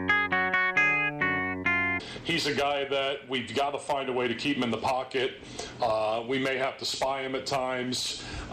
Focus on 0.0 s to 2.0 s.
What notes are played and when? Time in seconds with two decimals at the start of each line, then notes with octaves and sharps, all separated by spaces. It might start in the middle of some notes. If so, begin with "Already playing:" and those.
Already playing: F#2
0.09 G#4
0.32 F#3 F#4
0.54 F#4
0.76 D3 G#4
1.21 F#2 F#4
1.65 F#2 F4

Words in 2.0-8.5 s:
he's a guy that we've got to find a way to keep him in the pocket. Uh, we may have to spy him at times